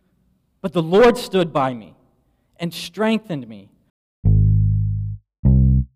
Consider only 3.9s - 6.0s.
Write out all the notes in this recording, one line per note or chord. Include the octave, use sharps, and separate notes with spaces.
G#1
C2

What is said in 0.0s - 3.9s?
But the Lord stood by me and strengthened me,